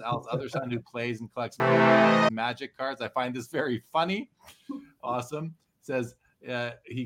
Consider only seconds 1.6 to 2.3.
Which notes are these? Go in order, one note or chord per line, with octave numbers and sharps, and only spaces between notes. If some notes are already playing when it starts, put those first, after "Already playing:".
Already playing: C3 E3 A3
D#5